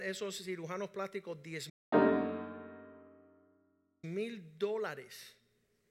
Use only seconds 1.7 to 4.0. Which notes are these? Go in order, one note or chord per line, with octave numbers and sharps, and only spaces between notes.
F#2 D3 G3 A3 A#3 D#4